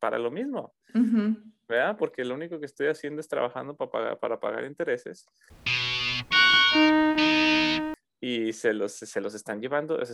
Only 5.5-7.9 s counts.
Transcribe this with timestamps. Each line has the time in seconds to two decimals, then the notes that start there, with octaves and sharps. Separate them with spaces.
5.67 B2
6.33 A#4 C#6 F#6
6.73 D#4
7.18 E2 B3 D#4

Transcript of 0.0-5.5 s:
para lo mismo, ¿verdad? Porque lo único que estoy haciendo es trabajando para pagar, para pagar intereses